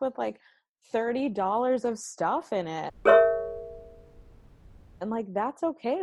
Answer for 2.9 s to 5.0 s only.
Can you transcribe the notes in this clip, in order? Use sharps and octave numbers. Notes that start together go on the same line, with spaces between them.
G#4 A#4 C#5 E5 C#6